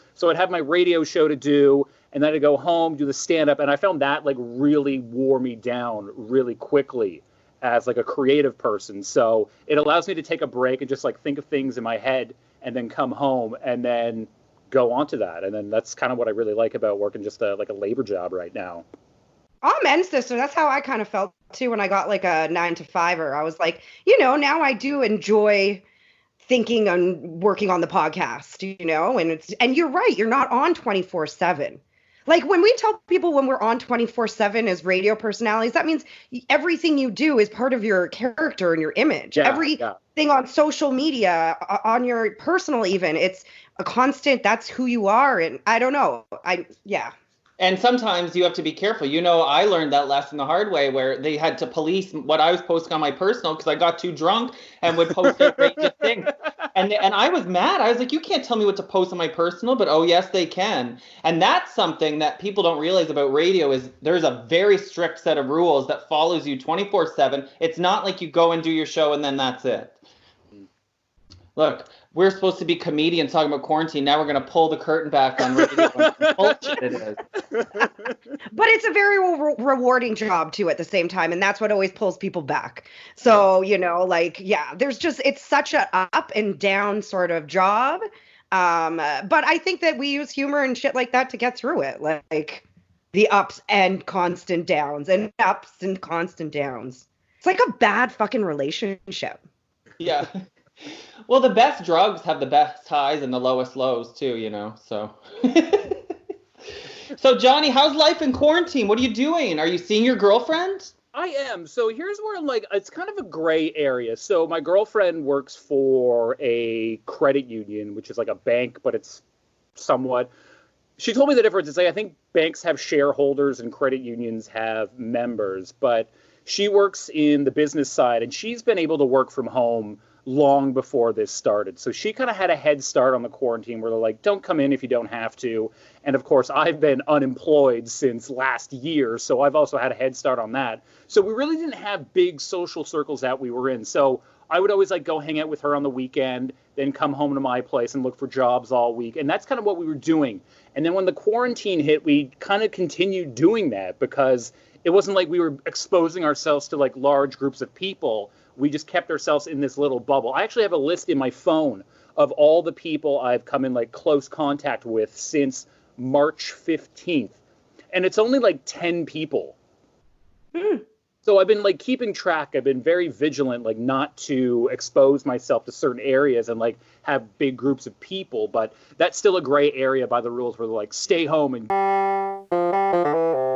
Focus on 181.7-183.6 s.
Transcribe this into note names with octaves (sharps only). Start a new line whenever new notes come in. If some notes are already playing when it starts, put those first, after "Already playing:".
Already playing: G3
F3
G3
F3
D3
E3
C3